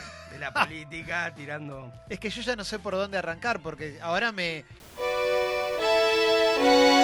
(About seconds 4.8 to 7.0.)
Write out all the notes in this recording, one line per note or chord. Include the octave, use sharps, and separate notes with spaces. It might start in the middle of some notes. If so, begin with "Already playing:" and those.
F#4 B4 D5
E4 A4 E5 A5
C#4 F#4 B4 F#5